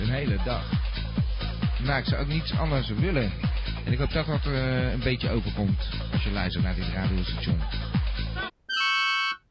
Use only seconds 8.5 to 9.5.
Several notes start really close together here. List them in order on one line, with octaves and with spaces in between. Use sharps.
G6 F#6 E6 C#6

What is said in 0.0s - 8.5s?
Een hele dag. Nou, ik zou ook niets anders willen. En ik hoop dat dat eh, een beetje overkomt. Als je luistert naar dit radiostation.